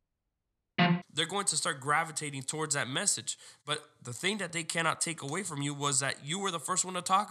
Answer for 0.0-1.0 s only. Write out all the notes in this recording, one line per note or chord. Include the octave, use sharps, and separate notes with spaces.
F3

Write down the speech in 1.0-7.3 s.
they're going to start gravitating towards that message. But the thing that they cannot take away from you was that you were the first one to talk